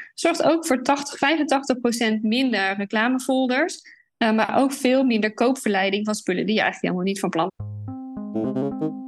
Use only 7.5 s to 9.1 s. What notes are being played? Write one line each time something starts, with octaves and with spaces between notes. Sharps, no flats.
G#2
C4
G#3
A2
C3 G#3
C3
C#3
C4
D#3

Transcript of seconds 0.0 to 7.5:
Zorgt ook voor 80, 85 procent minder reclamefolders. Uh, maar ook veel minder koopverleiding van spullen die je eigenlijk helemaal niet van plan